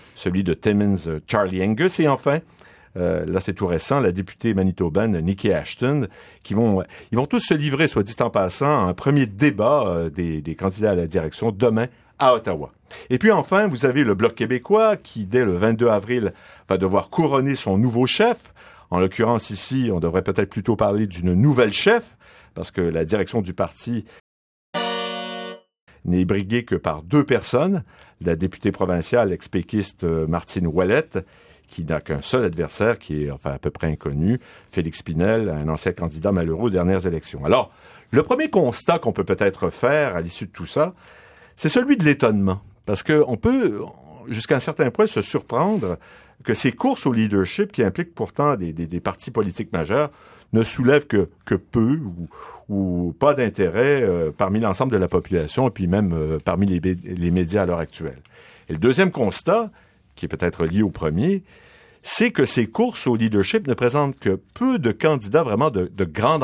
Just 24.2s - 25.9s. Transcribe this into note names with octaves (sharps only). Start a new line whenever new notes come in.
F#3 A#3 D5